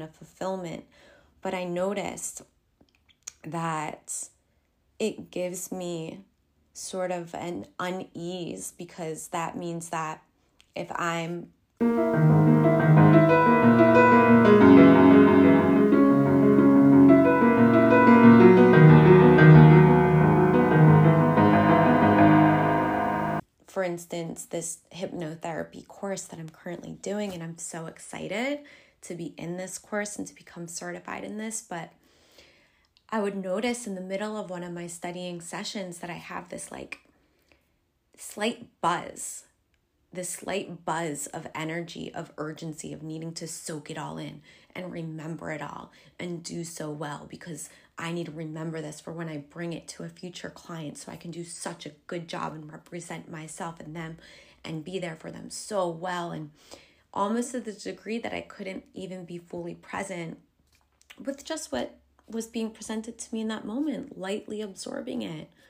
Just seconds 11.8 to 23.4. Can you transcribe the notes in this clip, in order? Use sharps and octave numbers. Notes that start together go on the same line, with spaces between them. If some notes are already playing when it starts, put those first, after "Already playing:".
A#3
E4
D#3
G#2
A#3
E4
D#3
G#2
E4
B4
A#3
A#2
E4
B4
A#3
A#2
G#3
F#2
E3
F#2
G#3
F#2
E3
F#2
G#3
C#4
C#3
F#2
G#3
C#4
C#3
F#2
E4
B4
A#3
A#2
E4
B4
A#3
A#2
F#3
B3
D#3
D#2
F#3
B3
D#3
D#2
F#3
B3
D#3
G#2
F#3
B3
D#3
G#2
E3
B3
G#2
G#1
E3
B3
G#2
G#1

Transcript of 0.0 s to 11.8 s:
of fulfillment. But I noticed that it gives me sort of an unease because that means that if I'm,